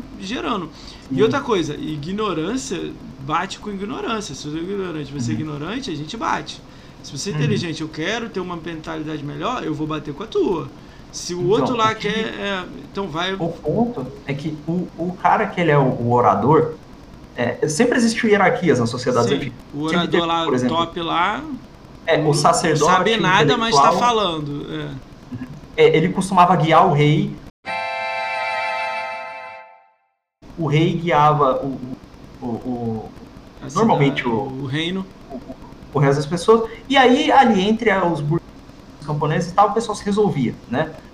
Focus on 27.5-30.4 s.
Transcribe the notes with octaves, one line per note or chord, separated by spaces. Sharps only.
C5 E5 F5 G5 A5